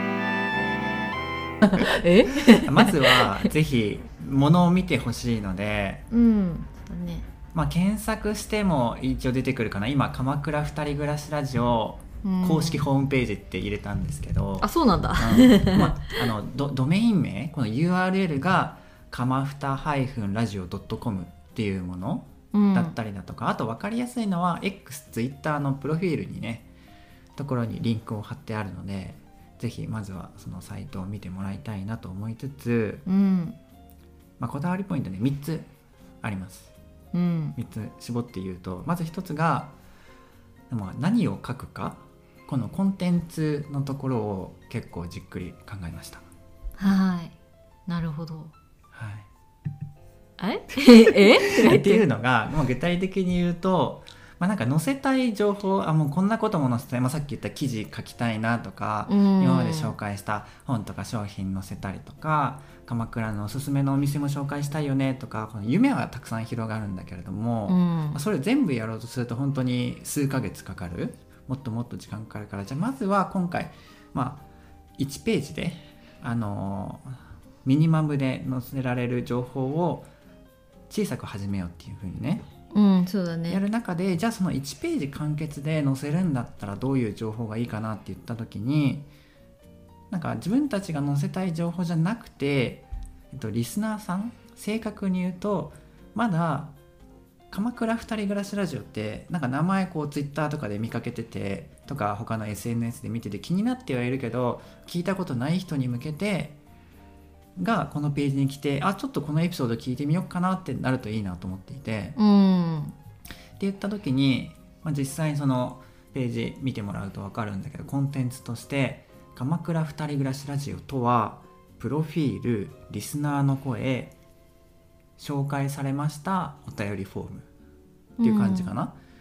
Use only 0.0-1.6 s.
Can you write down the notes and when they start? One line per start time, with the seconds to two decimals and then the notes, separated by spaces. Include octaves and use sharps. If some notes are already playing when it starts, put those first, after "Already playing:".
Already playing: A2 G3 B3 E4 G4
0.19 A5
0.51 D2 C3 G3 B3 E4
0.82 A5
1.12 E2 C3 E3 C6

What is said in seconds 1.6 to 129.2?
え？う まずはぜひ物を見てほしいのでうんねまあ検索しても一応出てくるかな。今鎌倉二人暮らしラジオうん。公式ホームページって入れたんですけど、あそうなんだ。うん。まあ、あのドドメイン名？この URL が 鎌ふた ラジオ .com っていうものうん。だったりだとか、あと分かりやすいのは X、Twitter のプロフィールにね ところにリンクを貼ってあるのでぜひまずはそのサイトを見てもらいたいなと思いつつ、うん。まあ、こだわりポイントね3つ あります。うん 3つ絞って言うとまず1つが まあ何を書くかこのコンテンツのところを結構じっくり考えました。はい。なるほど。はい。え？え？っていうのがもう具体的に言うと、まあ、なんか載せたい情報あもうこんなことも載せたい、まあ、さっき言った記事書きたいなとか、うん。今まで紹介した本とか商品載せたりとか鎌倉のおすすめのお店も紹介したいよねとかこの夢はたくさん広がるんだけれども、うん。まあそれを全部やろうとすると本当に数ヶ月かかる。もっともっと時間かかるから。じゃあまずは今回、まあ、1ページで、あのーミニマムで載せられる情報を小さく始めようっていうふうにね うんそうだやる中でじゃあその1ページ完結で載せるんだったらどういう情報がいいかなって言った時に なんか自分たちが載せたい情報じゃなくて、えっと、リスナーさん正確に言うとまだ 鎌倉二人暮らしラジオってなんか名前こうツイッターとかで見かけててとか他の SNS で見てて気になってはいるけど聞いたことない人に向けて がこのページに来てあちょっとこのエピソード聞いてみようかなってなるといいなと思っていて。うん。って言った時に、まあ、実際そのページ見てもらうと分かるんだけどコンテンツとして「鎌倉二人暮らしラジオ」とはプロフィールリスナーの声紹介されましたお便りフォーム。っていう感じかな、